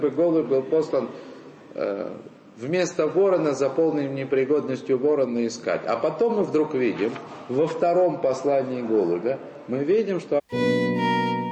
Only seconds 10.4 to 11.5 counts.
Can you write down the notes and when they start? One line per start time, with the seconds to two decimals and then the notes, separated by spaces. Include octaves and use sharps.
10.51 B2 F#3 A#3 D4 B4
10.97 A#4